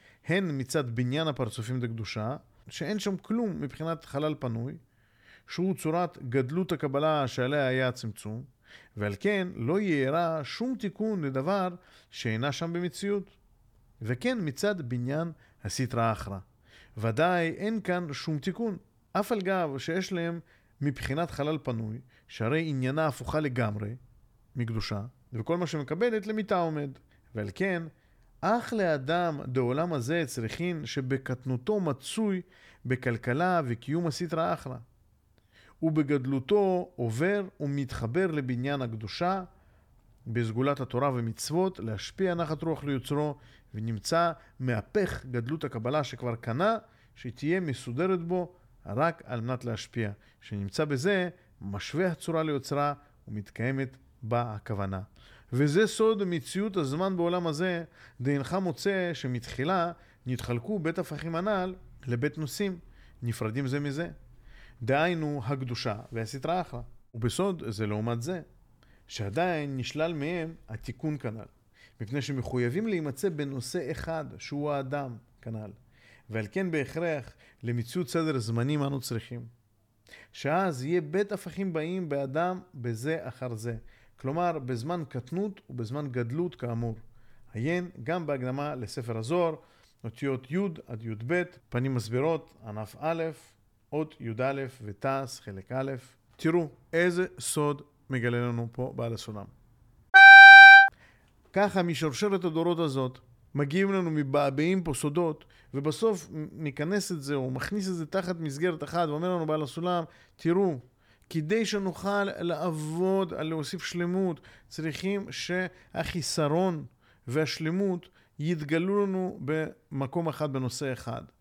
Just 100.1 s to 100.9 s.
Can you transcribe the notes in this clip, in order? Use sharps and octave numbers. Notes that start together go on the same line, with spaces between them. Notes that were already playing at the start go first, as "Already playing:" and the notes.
G5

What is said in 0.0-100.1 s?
הן מצד בניין הפרצופים דקדושה, שאין שם כלום מבחינת חלל פנוי, שהוא צורת גדלות הקבלה שעליה היה הצמצום, ועל כן לא יארע שום תיקון לדבר שאינה שם במציאות. וכן מצד בניין הסטרא אחרא. ודאי אין כאן שום תיקון, אף על גב שיש להם מבחינת חלל פנוי, שהרי עניינה הפוכה לגמרי מקדושה, וכל מה שמקבלת למיתה עומד. ועל כן, אך לאדם דעולם הזה צריכין שבקטנותו מצוי בכלכלה וקיום הסטרא אחרא. ובגדלותו עובר ומתחבר לבניין הקדושה, בסגולת התורה ומצוות, להשפיע נחת רוח ליוצרו, ונמצא מהפך גדלות הקבלה שכבר קנה, שתהיה מסודרת בו רק על מנת להשפיע. שנמצא בזה, משווה הצורה ליוצרה ומתקיימת בה הכוונה. וזה סוד מציאות הזמן בעולם הזה, דאינך מוצא שמתחילה נתחלקו בית הפכים הנ"ל לבית נושאים, נפרדים זה מזה. דהיינו הקדושה והסטרא אחרא. ובסוד זה לעומת זה, שעדיין נשלל מהם התיקון כנ"ל. מפני שמחויבים להימצא בנושא אחד, שהוא האדם כנ"ל. ועל כן בהכרח למציאות סדר זמנים אנו צריכים. שאז יהיה בית הפכים באים באדם בזה אחר זה. כלומר, בזמן קטנות ובזמן גדלות כאמור. עיין גם בהקדמה לספר הזוהר, אותיות י' עד י"ב, פנים מסבירות, ענף א', אות י"א ותעש, חלק א'. תראו איזה סוד מגלה לנו פה בעל הסולם.